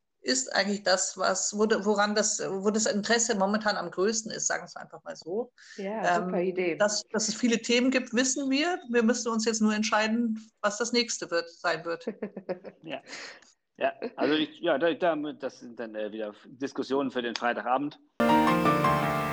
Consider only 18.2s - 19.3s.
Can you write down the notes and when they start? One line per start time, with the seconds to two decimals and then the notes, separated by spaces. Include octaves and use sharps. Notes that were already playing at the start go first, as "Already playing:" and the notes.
Already playing: D#2 A#3 D4 C5 D5 F5
18.29 D#3 A#5
18.47 F3 C6
18.65 D3 D6
18.84 D2 C6
19.02 D2